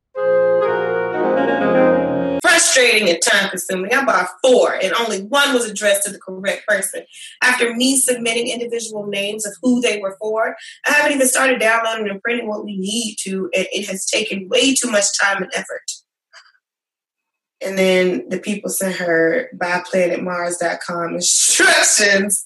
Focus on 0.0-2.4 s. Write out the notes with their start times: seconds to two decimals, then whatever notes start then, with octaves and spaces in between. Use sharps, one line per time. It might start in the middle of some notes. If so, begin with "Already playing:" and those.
0.16 A#2 F3 G#4 C5
0.60 G#4
0.64 A#2 F3 F#4 A#4
1.11 A#2 F3 D#4 F#4
1.23 G#3 C4
1.36 A#3 C#4
1.47 A#3 C#4
1.59 F2 C3 F3 G#3 C4
1.75 C4 D#4
1.91 A#3 C#4
2.07 F2 C3 F3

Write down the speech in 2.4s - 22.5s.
Frustrating and time consuming. I bought four, and only one was addressed to the correct person. After me submitting individual names of who they were for, I haven't even started downloading and printing what we need to, and it has taken way too much time and effort. And then the people sent her buyplanetmars.com instructions.